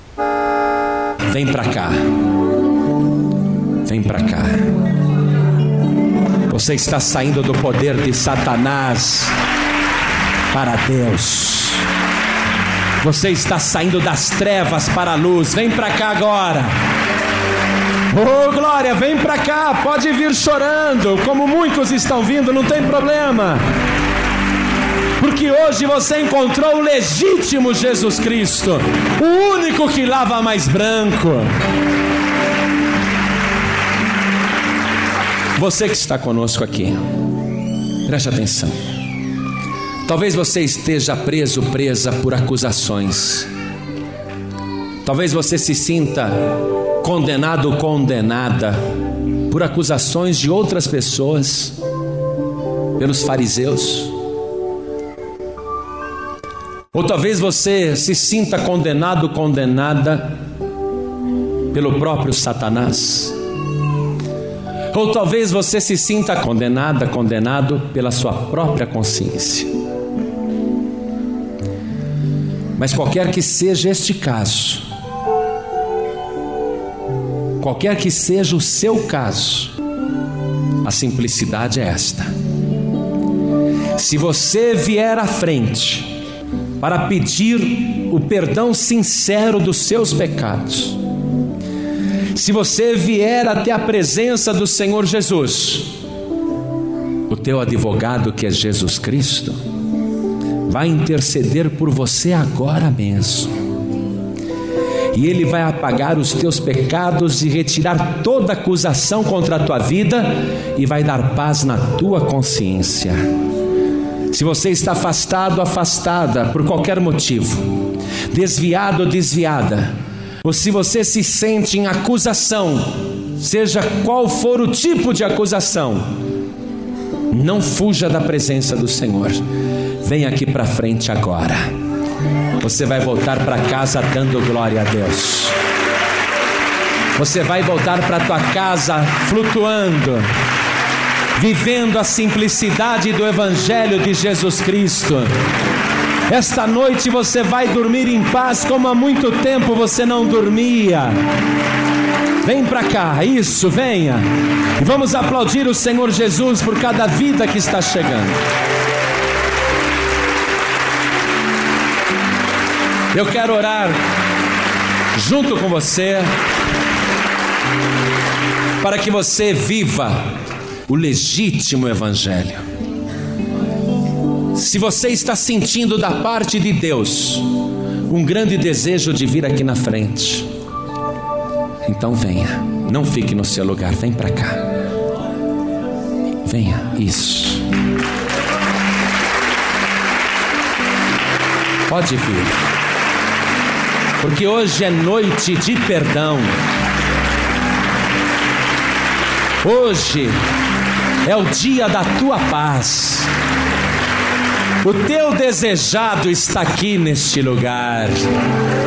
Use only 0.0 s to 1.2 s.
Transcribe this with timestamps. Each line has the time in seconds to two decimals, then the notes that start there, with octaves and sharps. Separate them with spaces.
0.18 A#3 D4 G#4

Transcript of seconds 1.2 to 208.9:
Vem para cá. Vem para cá. Você está saindo do poder de Satanás. Para Deus. Você está saindo das trevas para a luz. Vem para cá agora. Oh, glória, vem para cá. Pode vir chorando, como muitos estão vindo, não tem problema. Porque hoje você encontrou o legítimo Jesus Cristo, o único que lava mais branco. Você que está conosco aqui, preste atenção. Talvez você esteja preso, presa por acusações. Talvez você se sinta condenado, condenada por acusações de outras pessoas, pelos fariseus. Ou talvez você se sinta condenado, condenada pelo próprio Satanás. Ou talvez você se sinta condenada, condenado pela sua própria consciência. Mas qualquer que seja este caso, qualquer que seja o seu caso, a simplicidade é esta. Se você vier à frente para pedir o perdão sincero dos seus pecados, se você vier até a presença do Senhor Jesus, o teu advogado que é Jesus Cristo, vai interceder por você agora mesmo. E Ele vai apagar os teus pecados e retirar toda acusação contra a tua vida e vai dar paz na tua consciência. Se você está afastado, afastada por qualquer motivo, desviado ou desviada, ou se você se sente em acusação, seja qual for o tipo de acusação, não fuja da presença do Senhor. Vem aqui para frente agora. Você vai voltar para casa dando glória a Deus. Você vai voltar para tua casa flutuando, vivendo a simplicidade do evangelho de Jesus Cristo esta noite você vai dormir em paz como há muito tempo você não dormia. Vem para cá, isso, venha. E vamos aplaudir o Senhor Jesus por cada vida que está chegando. Eu quero orar junto com você para que você viva o legítimo Evangelho. Se você está sentindo da parte de Deus um grande desejo de vir aqui na frente, então venha, não fique no seu lugar, vem para cá. Venha, isso. Pode vir, porque hoje é noite de perdão. Hoje é o dia da tua paz. O teu desejado está aqui neste lugar.